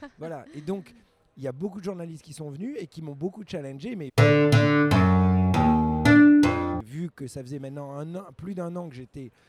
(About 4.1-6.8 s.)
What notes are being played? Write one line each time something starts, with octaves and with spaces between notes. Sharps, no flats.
D3
D3
F#2
D#2
D4
F2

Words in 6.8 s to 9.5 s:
vu que ça faisait maintenant un an, plus d'un an que j'étais